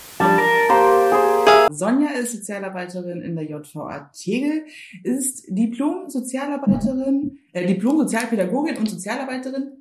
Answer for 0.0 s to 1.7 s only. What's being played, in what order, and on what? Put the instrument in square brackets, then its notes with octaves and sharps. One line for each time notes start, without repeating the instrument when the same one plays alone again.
[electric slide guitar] F3 G3 D4 [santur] D5 A5
[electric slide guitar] A#4
[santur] A#3 C5 C6 [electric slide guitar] G4
[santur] G#4 C5
[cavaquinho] G#4 F5 [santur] E5